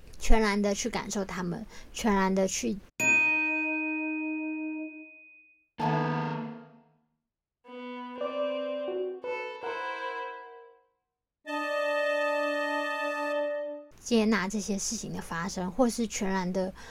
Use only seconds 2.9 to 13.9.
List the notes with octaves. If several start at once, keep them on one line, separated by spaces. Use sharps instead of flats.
D#4 D#7
D#3 A#3 B3 E4 A4 G#5 A5
B3
C4 B4 D5
F#4
A4 B4
E4 A#4 C5 F#5
D4 D#5 A5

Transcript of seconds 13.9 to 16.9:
接纳这些事情的发生，或是全然的